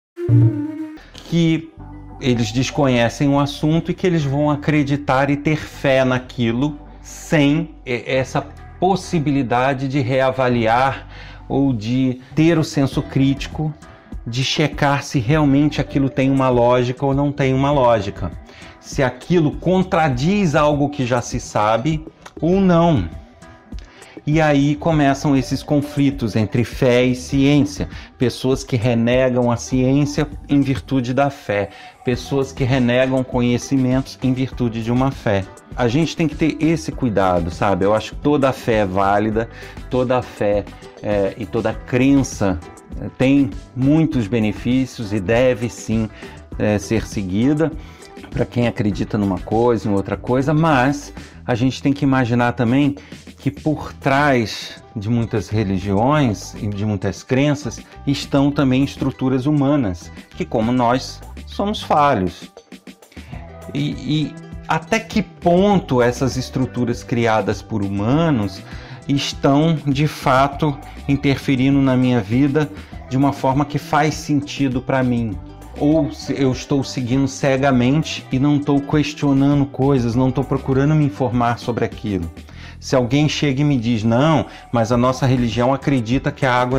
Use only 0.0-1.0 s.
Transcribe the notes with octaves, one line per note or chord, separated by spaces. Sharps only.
F4
A#2 D4
A2 D#4
D4
D#4
D#4